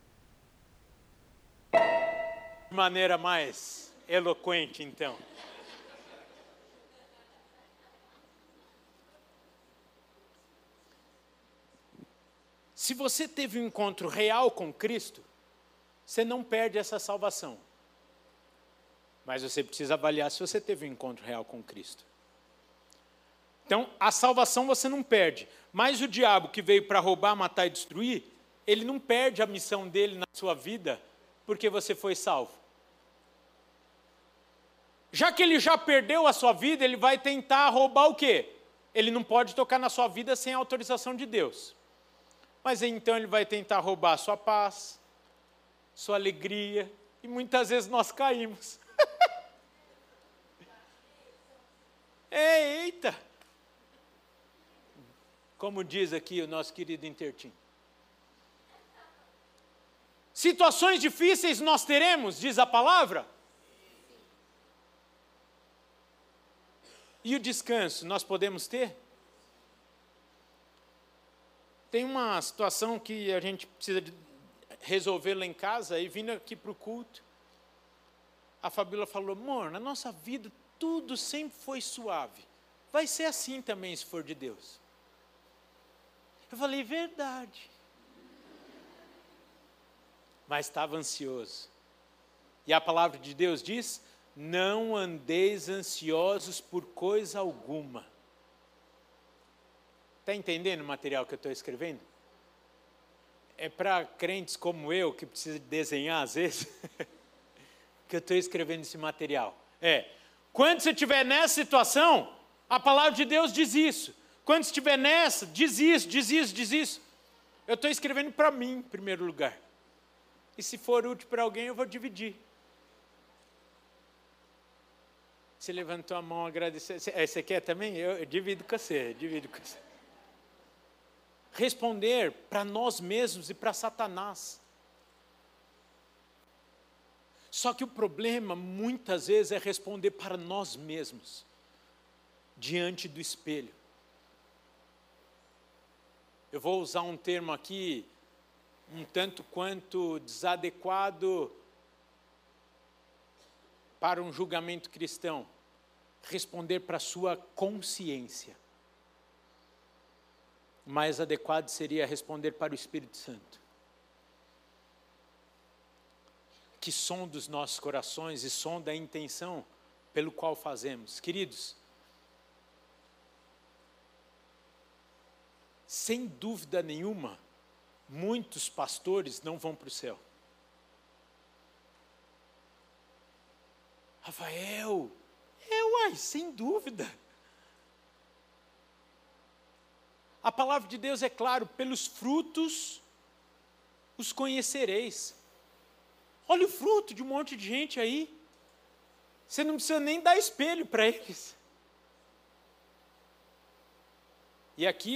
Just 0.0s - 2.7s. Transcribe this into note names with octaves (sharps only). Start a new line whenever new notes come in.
E5 A#5